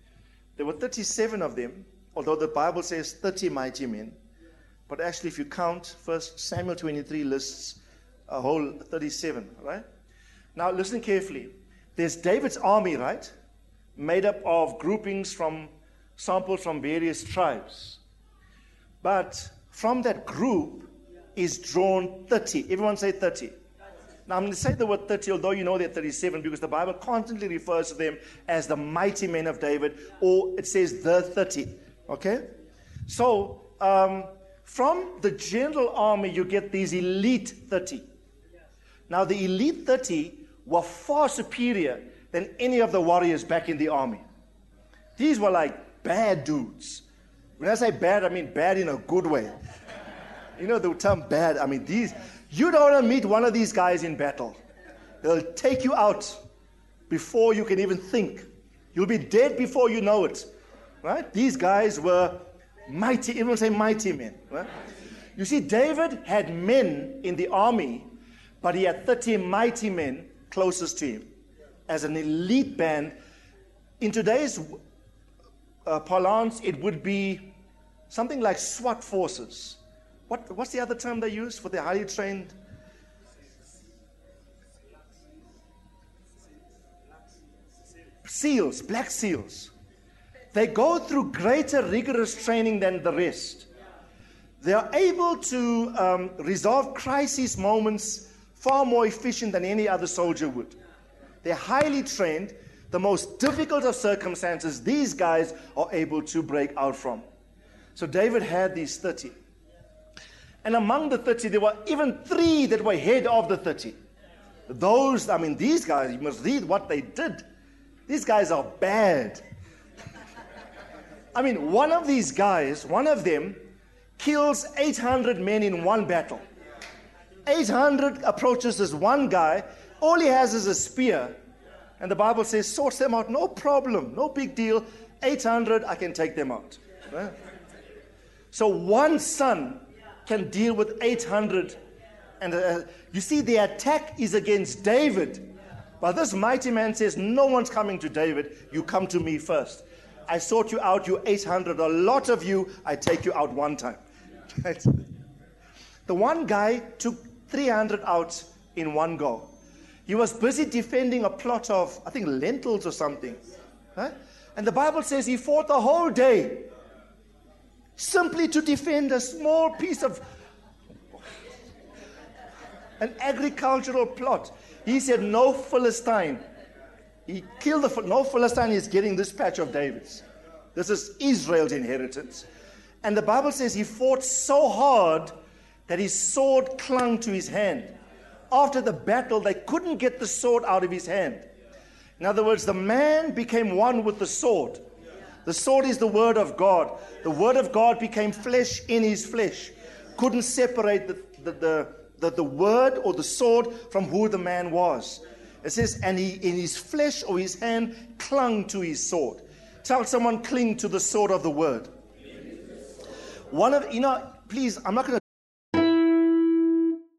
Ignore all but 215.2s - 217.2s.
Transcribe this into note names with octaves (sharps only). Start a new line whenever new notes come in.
E4 E5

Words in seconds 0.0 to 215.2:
There were 37 of them, although the Bible says 30 mighty men. But actually, if you count, First Samuel 23 lists a whole 37, right? Now, listen carefully. There's David's army, right? Made up of groupings from samples from various tribes. But from that group is drawn 30. Everyone say 30. Now, I'm going to say the word 30, although you know they're 37, because the Bible constantly refers to them as the mighty men of David, or it says the 30. Okay? So, um, from the general army, you get these elite 30. Now, the elite 30 were far superior than any of the warriors back in the army. These were like bad dudes. When I say bad, I mean bad in a good way. You know the term bad, I mean these you don't want to meet one of these guys in battle. They'll take you out before you can even think. You'll be dead before you know it. Right? These guys were mighty, even say mighty men. Right? You see, David had men in the army, but he had 30 mighty men closest to him as an elite band. In today's uh, parlance, it would be something like SWAT forces. What, what's the other term they use for the highly trained? Seals, black seals. They go through greater rigorous training than the rest. They are able to um, resolve crisis moments far more efficient than any other soldier would. They're highly trained. The most difficult of circumstances, these guys are able to break out from. So David had these 30. And among the 30, there were even three that were head of the 30. those, I mean, these guys, you must read what they did. These guys are bad. I mean, one of these guys, one of them, kills 800 men in one battle. 800 approaches this one guy. All he has is a spear. And the Bible says, sorts them out, no problem, no big deal. 800, I can take them out. So one son can deal with 800. And uh, you see, the attack is against David. But this mighty man says, No one's coming to David. You come to me first. I sort you out, you 800. A lot of you, I take you out one time. The one guy took 300 out in one go. He was busy defending a plot of, I think, lentils or something. Right? And the Bible says he fought the whole day simply to defend a small piece of an agricultural plot. He said, No Philistine. He killed the no Philistine is getting this patch of David's. This is Israel's inheritance. And the Bible says he fought so hard that his sword clung to his hand. After the battle, they couldn't get the sword out of his hand. In other words, the man became one with the sword. The sword is the word of God. The word of God became flesh in his flesh. Couldn't separate the, the, the, the, the word or the sword from who the man was. It says, and he in his flesh or his hand clung to his sword. Tell someone, cling to the sword of the word. One of, you know, please, I'm not going